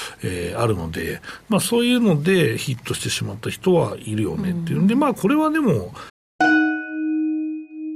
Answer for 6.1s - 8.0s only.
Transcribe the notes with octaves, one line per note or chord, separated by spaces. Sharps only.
D#4 F#5